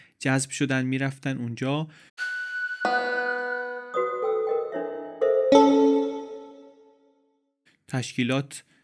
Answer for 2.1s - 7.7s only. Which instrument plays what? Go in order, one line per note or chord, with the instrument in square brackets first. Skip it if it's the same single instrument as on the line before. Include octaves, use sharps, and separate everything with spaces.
[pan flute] F#6
[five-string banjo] B3
[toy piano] F#4 B4 D5 D#6
A4 G5 E6
A#4 D#5 G5
D4 E4 C#5 E5
A4 A#4 C5 D#5 E5
[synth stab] C#4 A4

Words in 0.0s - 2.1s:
جذب شدن می‌رفتن اونجا.